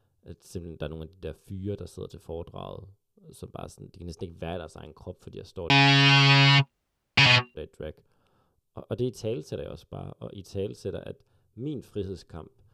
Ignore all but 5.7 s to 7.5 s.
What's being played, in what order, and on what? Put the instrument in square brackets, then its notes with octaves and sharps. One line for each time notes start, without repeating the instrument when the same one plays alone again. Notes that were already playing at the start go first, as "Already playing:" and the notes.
Already playing: [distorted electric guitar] C#3
C#3
B2